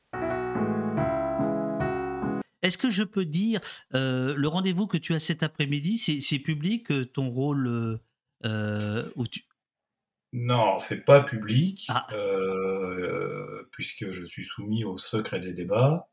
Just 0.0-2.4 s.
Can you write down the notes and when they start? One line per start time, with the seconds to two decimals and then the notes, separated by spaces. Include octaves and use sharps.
0.13 B1 F#4
0.22 E4
0.30 F#4
0.55 A2 E3 G#3
0.97 C#2 E4
1.39 C#3 E3 G#3
1.80 C#2 F#4
2.22 C#3 E3 G#3